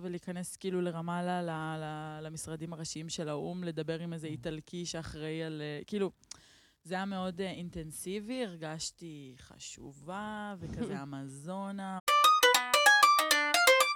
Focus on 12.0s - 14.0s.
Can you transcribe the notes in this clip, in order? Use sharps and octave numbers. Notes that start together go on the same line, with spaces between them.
D5
D#6
B4
B3
D5
G#5
D6
D#4
D4
F5
C5
D6